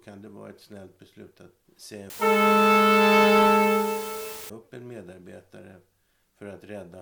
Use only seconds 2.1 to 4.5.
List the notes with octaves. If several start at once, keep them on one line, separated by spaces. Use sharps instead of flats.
G#3 A4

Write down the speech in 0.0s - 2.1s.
kan det vara ett snällt beslut att säga